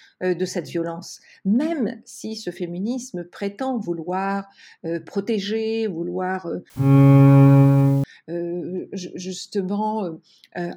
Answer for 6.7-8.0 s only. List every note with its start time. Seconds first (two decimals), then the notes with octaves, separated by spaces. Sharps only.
6.80 C#3